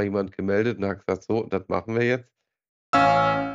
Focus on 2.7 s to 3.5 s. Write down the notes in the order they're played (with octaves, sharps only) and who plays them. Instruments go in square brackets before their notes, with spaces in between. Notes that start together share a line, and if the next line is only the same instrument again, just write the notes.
[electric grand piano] A1 C#4 F5 E6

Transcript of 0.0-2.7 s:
jemand gemeldet und hat gesagt, so, das machen wir jetzt